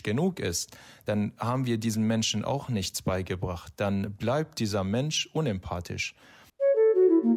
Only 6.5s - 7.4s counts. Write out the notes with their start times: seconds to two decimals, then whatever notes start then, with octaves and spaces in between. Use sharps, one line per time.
6.60 C#5
6.75 A4
6.95 F#4
7.09 E4
7.23 A#3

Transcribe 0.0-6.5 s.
genug ist, dann haben wir diesem Menschen auch nichts beigebracht. Dann bleibt dieser Mensch unempathisch.